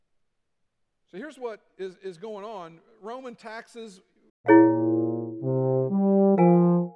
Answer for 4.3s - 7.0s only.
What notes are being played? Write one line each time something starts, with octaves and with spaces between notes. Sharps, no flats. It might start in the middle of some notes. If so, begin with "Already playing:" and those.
A#2 E4 G#4 C#5 F5
C3
G3
F3 A#4 F5 G#5